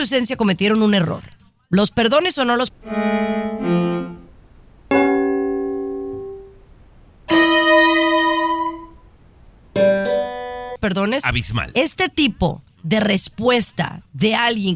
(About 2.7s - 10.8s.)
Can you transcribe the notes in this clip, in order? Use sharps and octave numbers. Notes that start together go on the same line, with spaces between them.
G#3 A3
F3 C4
C#4 G4 B4 F#5
E4 D#5 B5
G3
B3